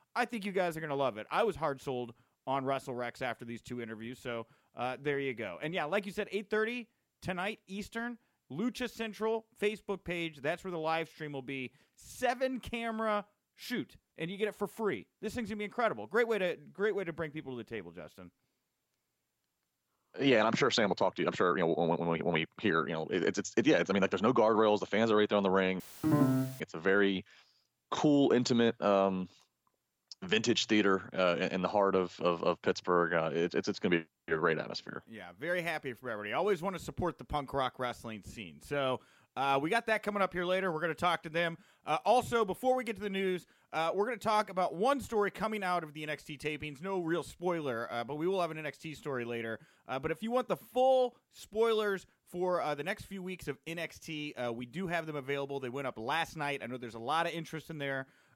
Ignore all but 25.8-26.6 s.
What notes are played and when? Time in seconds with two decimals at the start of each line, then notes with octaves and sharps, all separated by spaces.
26.04 D#3
26.11 D3
26.19 C3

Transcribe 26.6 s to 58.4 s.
It's a very cool, intimate, um, vintage theater uh, in the heart of of, of Pittsburgh. Uh, it, it's it's going to be a great atmosphere. Yeah, very happy for everybody. Always want to support the punk rock wrestling scene. So uh, we got that coming up here later. We're going to talk to them. Uh, also, before we get to the news, uh, we're going to talk about one story coming out of the NXT tapings. No real spoiler, uh, but we will have an NXT story later. Uh, but if you want the full spoilers for uh, the next few weeks of NXT, we do have them available. They went up last night. I know there's a lot of interest in there